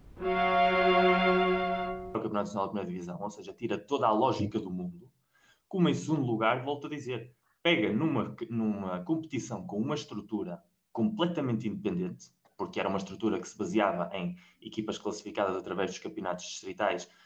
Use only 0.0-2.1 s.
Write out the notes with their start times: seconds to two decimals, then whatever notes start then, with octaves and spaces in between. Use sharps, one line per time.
0.23 F#3 F5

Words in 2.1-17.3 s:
ao Campeonato Nacional da Primeira Divisão, ou seja, tira toda a lógica do mundo, como em segundo lugar, volto a dizer, pega numa, numa competição com uma estrutura completamente independente, porque era uma estrutura que se baseava em equipas classificadas através dos campeonatos distritais,